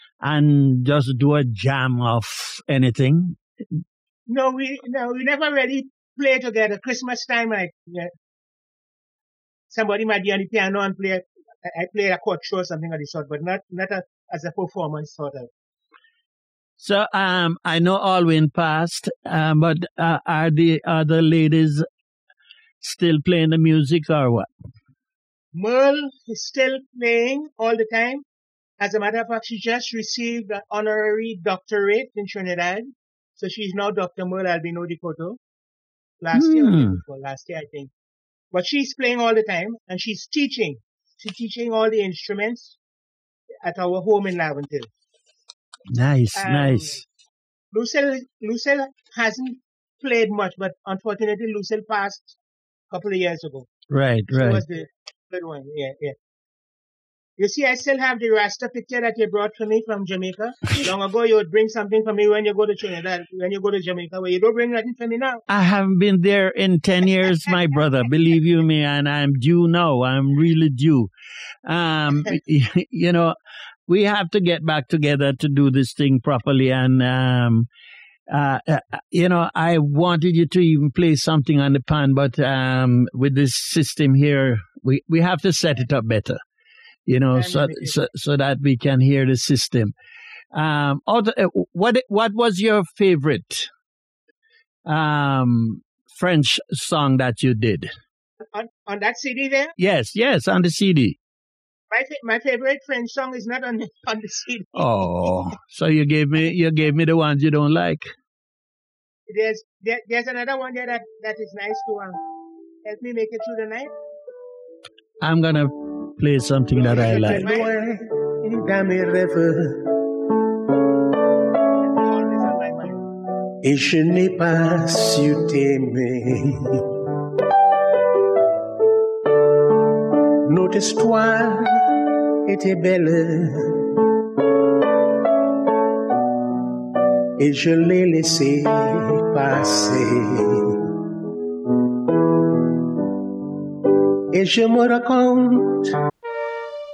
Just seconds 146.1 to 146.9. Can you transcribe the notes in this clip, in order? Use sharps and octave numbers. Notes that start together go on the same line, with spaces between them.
A#4 D5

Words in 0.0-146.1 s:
and just do a jam of anything? No, we no, we never really play together. Christmas time, I yeah, somebody might be on the piano and play. I I play a chord show or something of the sort, but not not a, as a performance sort of. So, um, I know Alwyn passed, um, but uh, are the other ladies still playing the music or what? Merle is still playing all the time. As a matter of fact, she just received an honorary doctorate in Trinidad. So she's now Dr. Merle Albino Decoto. Last year, year Hmm. before last year, I think. But she's playing all the time and she's teaching. She's teaching all the instruments at our home in Laventille. Nice, Um, nice. Lucille, Lucille hasn't played much, but unfortunately Lucille passed a couple of years ago. Right, She right. was the good one. Yeah, yeah. You see, I still have the Rasta picture that you brought for me from Jamaica. Long ago, you would bring something for me when you go to Trinidad, when you go to Jamaica, but you don't bring nothing for me now. I haven't been there in 10 years, my brother. Believe you me, and I'm due now. I'm really due. Um, you know, we have to get back together to do this thing properly. And, um, uh, uh, you know, I wanted you to even play something on the pan, but, um, with this system here, we, we have to set it up better, you know, so, so, so that we can hear the system. Um, other, uh, what, what was your favorite, um, French song that you did? On, on that CD there, Yes, yes, on the CD. my fa- my favorite French song is not on the, on the CD. Oh, so you gave me you gave me the ones you don't like. There's there, there's another one there that, that is nice to um, help me make it through the night. I'm gonna play something that I like. Et je n'ai pas su t'aimer. Notre histoire était belle et je l'ai passer. Et je me raconte